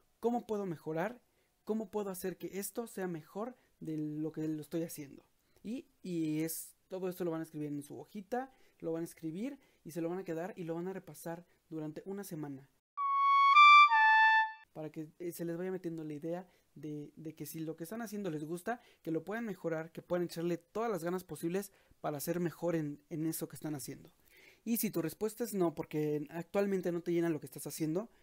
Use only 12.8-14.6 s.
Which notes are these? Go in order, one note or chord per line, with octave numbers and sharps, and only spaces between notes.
C#6
D6
A5